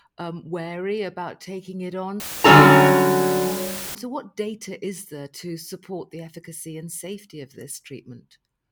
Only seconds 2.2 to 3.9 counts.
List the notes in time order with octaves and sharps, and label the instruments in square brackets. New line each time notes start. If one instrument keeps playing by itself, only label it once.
[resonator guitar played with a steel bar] D3 F#3 G3 C#4 A4 A#5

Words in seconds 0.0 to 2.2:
um, wary about taking it on.